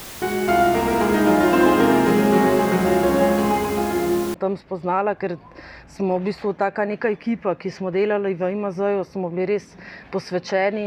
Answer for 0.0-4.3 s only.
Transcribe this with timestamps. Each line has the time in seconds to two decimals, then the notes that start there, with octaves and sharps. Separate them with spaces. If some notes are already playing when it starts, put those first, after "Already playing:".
0.22 G#3 F#4 F#5
0.48 C2 F4 F5
0.74 C2 A#3 A#4
0.87 A#3 A#4
1.01 C2 G#3 G#4
1.14 D#4
1.27 F#3 F4
1.40 F4
1.53 C4 D#4 C5
1.66 G#3 G#4
1.80 C3 A#3 A#4
2.06 F#3 G#3 G#4
2.33 C3 F#3 F#4
2.45 G#3 G#4
2.59 G#3 C4 G#4
2.72 F#3 F#4
2.85 C#2 F4
3.03 C#4 C#5
3.11 C4
3.20 G#3 G#4
3.38 F#2 G#3 G#4
3.51 G#3 G#4
3.64 F#2 G#3 G#4
3.77 F4
3.91 F3 F4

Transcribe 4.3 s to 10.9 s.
tam spoznala, ker smo v bistvu taka neka ekipa, ki smo delali v IMZ-ju, smo bili res posvečeni